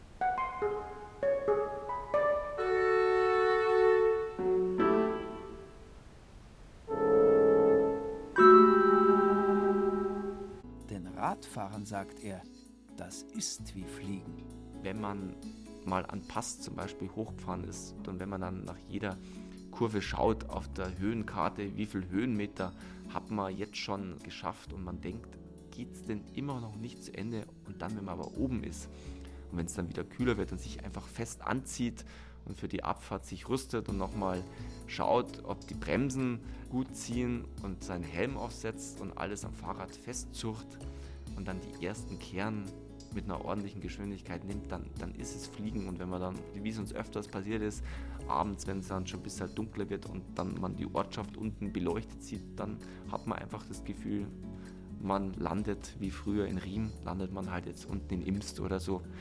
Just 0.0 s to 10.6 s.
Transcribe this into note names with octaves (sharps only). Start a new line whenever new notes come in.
F#5
C6
G#4
C#5
G#4
B5
D5
F#4 A4
F#3
A3 E4 G4
A1 G#2 C#3 A4 A#4
G#3 A3 F#4 G4 B5 C#6 E6 G6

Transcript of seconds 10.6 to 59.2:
Denn Radfahren, sagt er, das ist wie Fliegen. Wenn man mal an Pass zum Beispiel hochgefahren ist und wenn man dann nach jeder Kurve schaut auf der Höhenkarte, wie viel Höhenmeter hat man jetzt schon geschafft und man denkt, geht es denn immer noch nicht zu Ende und dann, wenn man aber oben ist, und wenn es dann wieder kühler wird und sich einfach fest anzieht und für die Abfahrt sich rüstet und nochmal schaut, ob die Bremsen gut ziehen und seinen Helm aufsetzt und alles am Fahrrad festzurrt und dann die ersten Kehren mit einer ordentlichen Geschwindigkeit nimmt, dann, dann ist es Fliegen. Und wenn man dann, wie es uns öfters passiert ist, abends, wenn es dann schon ein bisschen dunkler wird und dann man die Ortschaft unten beleuchtet sieht, dann hat man einfach das Gefühl, man landet wie früher in Riem, landet man halt jetzt unten in Imst oder so